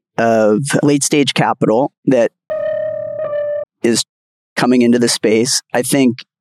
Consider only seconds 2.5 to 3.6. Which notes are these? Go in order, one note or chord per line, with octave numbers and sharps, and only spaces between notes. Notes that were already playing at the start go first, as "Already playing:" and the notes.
Already playing: D5 D#5
D#5
D5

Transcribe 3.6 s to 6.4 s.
is coming into the space. I think,